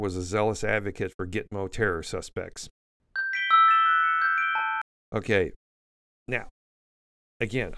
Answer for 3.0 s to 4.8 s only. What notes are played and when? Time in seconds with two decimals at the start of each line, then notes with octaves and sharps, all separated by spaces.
3.16 G6
3.33 B6 D7 G7
3.51 E6
3.68 A6 E7 G7
3.86 F#6
4.03 C#7 E7
4.22 G6
4.38 D7 G7
4.55 A5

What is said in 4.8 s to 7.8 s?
Okay, now, again,